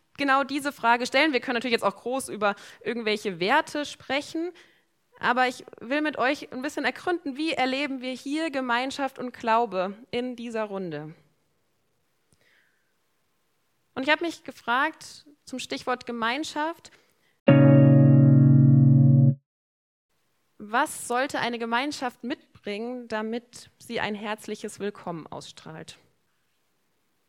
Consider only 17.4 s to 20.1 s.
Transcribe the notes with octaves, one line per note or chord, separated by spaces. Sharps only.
A#2 C#3 C#4 D#4 C#5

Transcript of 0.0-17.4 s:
genau diese Frage stellen. Wir können natürlich jetzt auch groß über irgendwelche Werte sprechen, aber ich will mit euch ein bisschen ergründen, wie erleben wir hier Gemeinschaft und Glaube in dieser Runde. Und ich habe mich gefragt zum Stichwort Gemeinschaft,